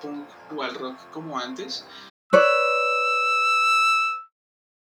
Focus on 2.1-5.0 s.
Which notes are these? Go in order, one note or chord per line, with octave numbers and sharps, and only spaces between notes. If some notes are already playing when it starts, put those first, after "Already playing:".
B4 C#5 D5 E6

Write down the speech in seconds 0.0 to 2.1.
punk o al rock como antes,